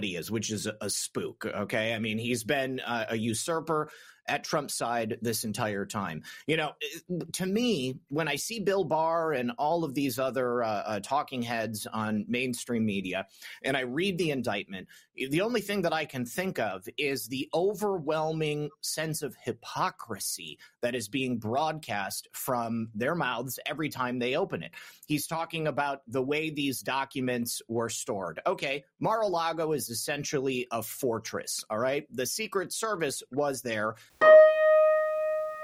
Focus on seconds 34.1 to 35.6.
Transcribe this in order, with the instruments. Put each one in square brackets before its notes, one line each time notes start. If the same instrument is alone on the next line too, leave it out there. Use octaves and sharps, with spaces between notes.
[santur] D#5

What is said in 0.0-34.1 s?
he is, which is a, a spook. Okay. I mean, he's been uh, a usurper at Trump's side this entire time. You know, to me, when I see Bill Barr and all of these other uh, uh, talking heads on mainstream media, and I read the indictment, the only thing that I can think of is the overwhelming sense of hypocrisy that is being broadcast from their mouths every time they open it. He's talking about the way these documents were stored. Okay, Mar-a-Lago is essentially a fortress, all right? The Secret Service was there